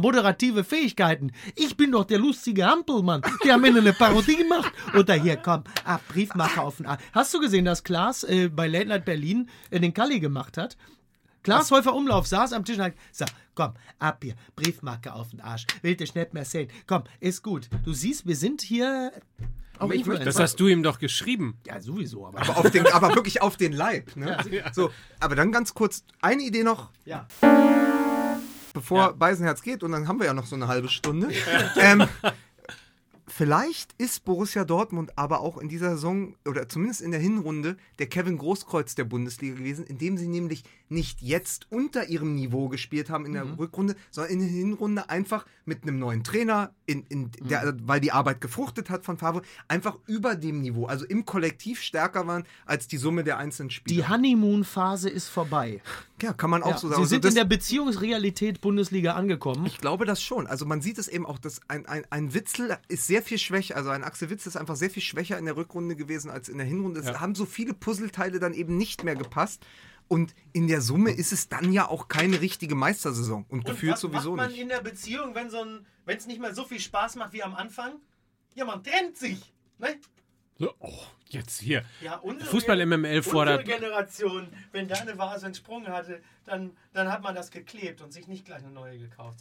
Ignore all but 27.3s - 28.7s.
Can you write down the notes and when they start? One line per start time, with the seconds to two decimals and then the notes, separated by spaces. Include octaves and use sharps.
27.43 A#3 C#4 D4